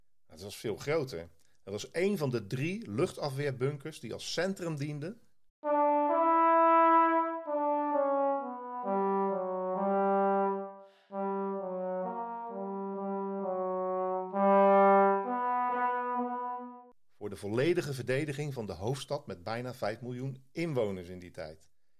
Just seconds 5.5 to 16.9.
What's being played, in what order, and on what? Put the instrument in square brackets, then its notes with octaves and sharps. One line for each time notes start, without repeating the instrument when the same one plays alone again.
[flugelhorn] D4
E4
D4
C#4
B3
G3
F#3
G3
G3
F#3
A#3
G3
G3
F#3
G3
B3
B3
B3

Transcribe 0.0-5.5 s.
dat was veel groter. Dat was een van de drie luchtafweerbunkers die als centrum dienden